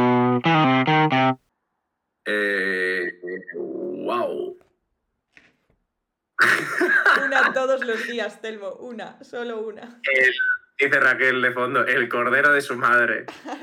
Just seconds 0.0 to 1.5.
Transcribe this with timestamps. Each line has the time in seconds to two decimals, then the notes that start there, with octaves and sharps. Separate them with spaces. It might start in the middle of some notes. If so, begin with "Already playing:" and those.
Already playing: B2
0.45 E3
0.54 D#3
0.64 C3
0.87 D#3
1.12 C3